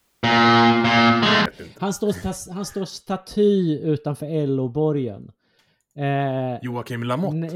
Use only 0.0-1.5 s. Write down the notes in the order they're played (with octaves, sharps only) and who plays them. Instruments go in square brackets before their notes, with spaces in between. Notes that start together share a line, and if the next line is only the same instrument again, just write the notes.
[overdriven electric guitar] A#2
A#2
G#3 A3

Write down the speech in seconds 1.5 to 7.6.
vet inte. Han står, han står staty utanför LO-borgen. Eh, Joakim Lamotte.